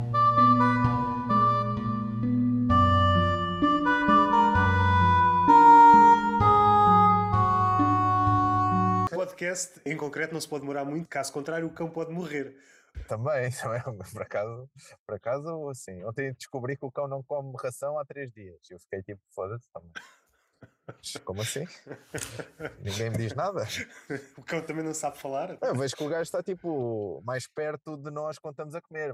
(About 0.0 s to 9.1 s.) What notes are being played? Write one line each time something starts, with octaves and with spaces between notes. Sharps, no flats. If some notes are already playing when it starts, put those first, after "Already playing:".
Already playing: A#2 G#3
D5
B3 D5
B4
A#2
G#3 D5
A#2
B3
F#2 D5
F3
D4 D5
B4
G#3 D5
A#4
F#2 B4
F3
D4 A#4
G#3
G#2 G#4
F#3
G#2 F#4
D4
G#2
F#3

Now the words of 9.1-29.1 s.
okay. podcast em concreto não se pode demorar muito, caso contrário, o cão pode morrer. Também, também, por acaso, por acaso, assim, ontem descobri que o cão não come ração há três dias. Eu fiquei tipo, foda-se também. Como assim? Ninguém me diz nada. O cão também não sabe falar. Eu vejo que o gajo está tipo mais perto de nós quando estamos a comer,